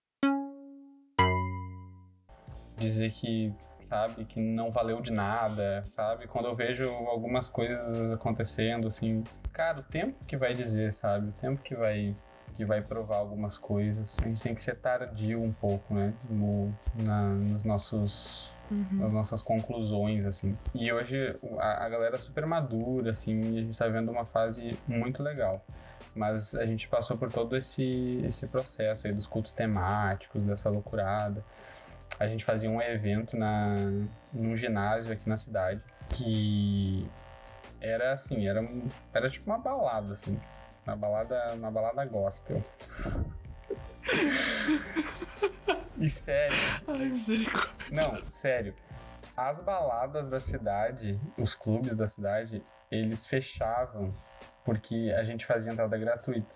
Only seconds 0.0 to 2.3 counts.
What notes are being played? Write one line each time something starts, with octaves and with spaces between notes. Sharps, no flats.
C#4
F#2 B5 C7